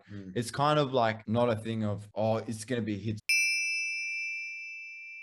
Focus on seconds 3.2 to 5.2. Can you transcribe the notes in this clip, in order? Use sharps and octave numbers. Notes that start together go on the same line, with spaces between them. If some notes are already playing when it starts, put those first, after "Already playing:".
D7 E7